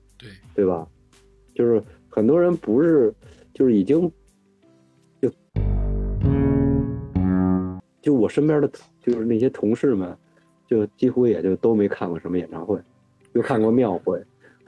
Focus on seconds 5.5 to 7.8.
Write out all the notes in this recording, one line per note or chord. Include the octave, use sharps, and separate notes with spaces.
G1
D#1 A#1 C#3
F#2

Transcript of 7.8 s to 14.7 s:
就我身边的，就是那些同事们，就几乎也就都没看过什么演唱会，就看过庙会。